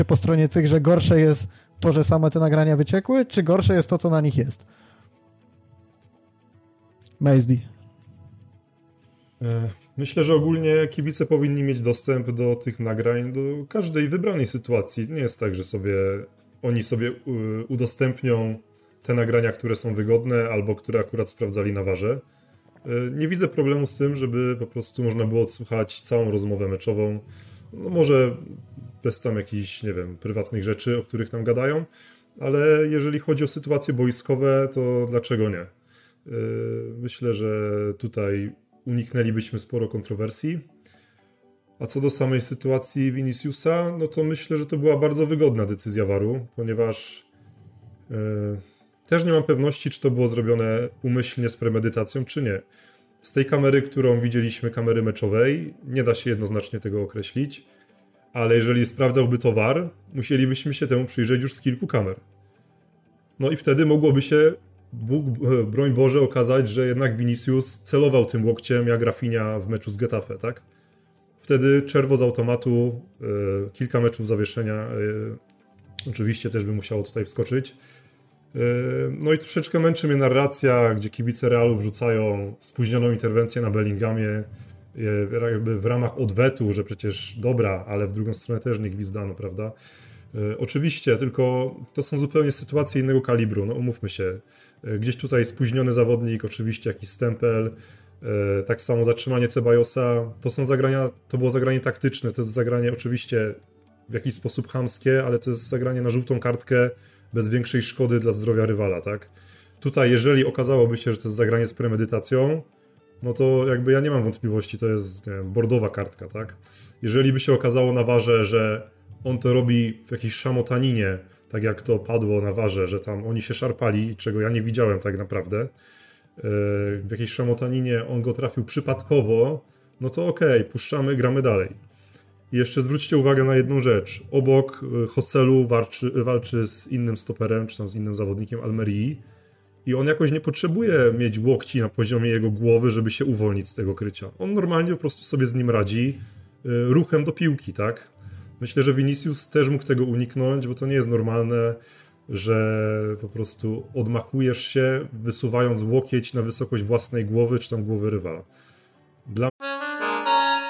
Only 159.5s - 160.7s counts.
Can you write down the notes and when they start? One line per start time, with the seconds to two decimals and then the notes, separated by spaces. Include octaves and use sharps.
159.62 C#4
159.80 D4
160.00 G#3 A#3 D4
160.26 C#4 A#5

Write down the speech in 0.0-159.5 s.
po stronie tych, że gorsze jest to, że same te nagrania wyciekły, czy gorsze jest to, co na nich jest? Mazdy. Myślę, że ogólnie kibice powinni mieć dostęp do tych nagrań do każdej wybranej sytuacji. Nie jest tak, że sobie oni sobie udostępnią te nagrania, które są wygodne albo które akurat sprawdzali na warze. Nie widzę problemu z tym, żeby po prostu można było odsłuchać całą rozmowę meczową. No może bez tam jakichś, nie wiem, prywatnych rzeczy, o których tam gadają, ale jeżeli chodzi o sytuacje boiskowe, to dlaczego nie? Myślę, że tutaj uniknęlibyśmy sporo kontrowersji. A co do samej sytuacji Viniciusa, no to myślę, że to była bardzo wygodna decyzja Waru, ponieważ yy, też nie mam pewności, czy to było zrobione umyślnie z premedytacją, czy nie. Z tej kamery, którą widzieliśmy, kamery meczowej, nie da się jednoznacznie tego określić, ale jeżeli sprawdzałby to VAR, musielibyśmy się temu przyjrzeć już z kilku kamer. No i wtedy mogłoby się, Bóg, broń Boże, okazać, że jednak Vinicius celował tym łokciem jak Rafinha w meczu z Getafe, tak? Wtedy czerwo z automatu, y, kilka meczów zawieszenia, y, oczywiście też by musiało tutaj wskoczyć. Y, no i troszeczkę męczy mnie narracja, gdzie kibice Realu wrzucają spóźnioną interwencję na Bellingamie, jakby w ramach odwetu, że przecież dobra, ale w drugą stronę też nie gwizdano, prawda? Oczywiście, tylko to są zupełnie sytuacje innego kalibru, no umówmy się. Gdzieś tutaj spóźniony zawodnik, oczywiście jakiś stempel, E, tak samo zatrzymanie Cebajosa, to są zagrania, to było zagranie taktyczne, to jest zagranie oczywiście w jakiś sposób chamskie, ale to jest zagranie na żółtą kartkę bez większej szkody dla zdrowia rywala, tak? Tutaj, jeżeli okazałoby się, że to jest zagranie z premedytacją, no to jakby ja nie mam wątpliwości, to jest, wiem, bordowa kartka, tak? Jeżeli by się okazało na warze, że on to robi w jakiejś szamotaninie, tak jak to padło na warze, że tam oni się szarpali, czego ja nie widziałem tak naprawdę, w jakiejś szamotaninie on go trafił przypadkowo, no to okej, okay, puszczamy, gramy dalej. I jeszcze zwróćcie uwagę na jedną rzecz. Obok e, Hosselu walczy, walczy z innym stoperem, czy tam z innym zawodnikiem Almerii i on jakoś nie potrzebuje mieć łokci na poziomie jego głowy, żeby się uwolnić z tego krycia. On normalnie po prostu sobie z nim radzi e, ruchem do piłki, tak? Myślę, że Vinicius też mógł tego uniknąć, bo to nie jest normalne że po prostu odmachujesz się, wysuwając łokieć na wysokość własnej głowy, czy tam głowy rywala. Dla